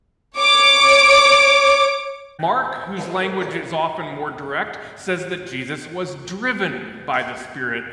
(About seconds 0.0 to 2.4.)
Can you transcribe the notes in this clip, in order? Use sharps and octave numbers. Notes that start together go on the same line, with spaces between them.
C#5 D6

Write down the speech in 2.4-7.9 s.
Mark, whose language is often more direct, says that Jesus was driven by the Spirit